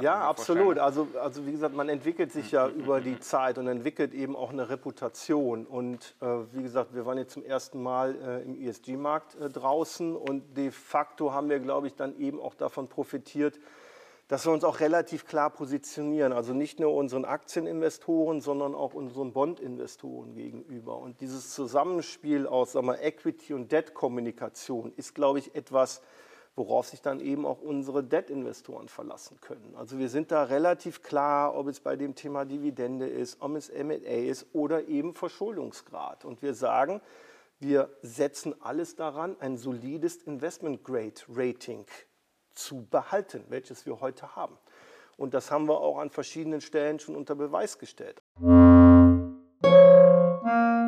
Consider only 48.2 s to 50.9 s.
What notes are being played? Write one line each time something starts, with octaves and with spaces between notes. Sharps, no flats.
F2
F3 C#5
A#3